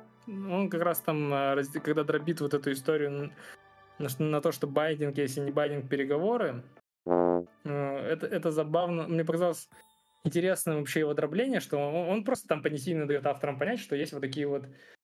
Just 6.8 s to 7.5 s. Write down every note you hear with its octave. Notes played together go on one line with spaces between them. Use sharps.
F2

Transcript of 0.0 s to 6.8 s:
он как раз там, э, когда дробит вот эту историю на, то, что байдинг, если не байдинг, переговоры,